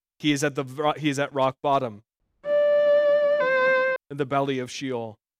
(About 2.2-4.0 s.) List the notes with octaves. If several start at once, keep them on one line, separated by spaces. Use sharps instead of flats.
D5
C5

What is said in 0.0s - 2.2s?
he is at the he is at rock bottom